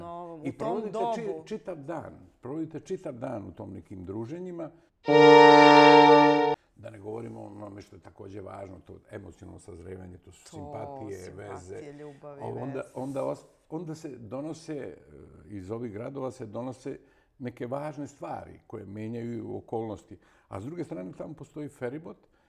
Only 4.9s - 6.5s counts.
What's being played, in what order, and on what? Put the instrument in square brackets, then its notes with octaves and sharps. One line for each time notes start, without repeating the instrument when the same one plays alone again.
[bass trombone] D3 [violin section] A#4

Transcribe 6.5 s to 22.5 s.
Da ne govorimo o onome što je također važno, to emocionalno sazrevanje, to su to, simpatije, simpatije, veze. ljubavi, onda, veze. Onda, onda se donose, e, iz ovih gradova se donose neke važne stvari koje menjaju okolnosti. A s druge strane, tamo postoji feribot